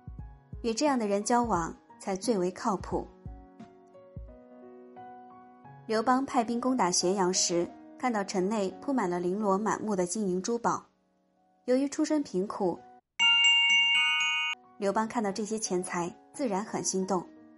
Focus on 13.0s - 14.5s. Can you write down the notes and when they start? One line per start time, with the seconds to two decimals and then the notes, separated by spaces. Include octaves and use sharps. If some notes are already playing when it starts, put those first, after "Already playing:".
13.19 A#5 F6 C#7 F7
13.44 C#7 F7
13.70 C#7 F7
13.95 A#5 D#6 F#6 D#7 F#7
14.20 D#7 F#7